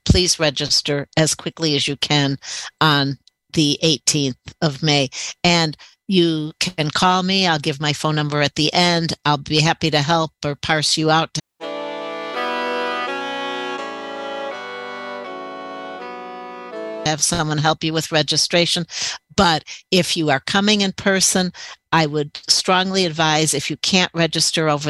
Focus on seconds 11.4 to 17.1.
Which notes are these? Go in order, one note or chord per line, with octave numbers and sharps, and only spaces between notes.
E3 A3 D4
B2 G3 B3 E4
B2 F#3 C#4
A2 G3 C#4
B2 G3 B3 D4 F#4
F#2 E3 A3 C#4 F#4
G2 F#3 B3
G2 E3 A3 E4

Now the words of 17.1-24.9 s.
have someone help you with registration. But if you are coming in person, I would strongly advise if you can't register over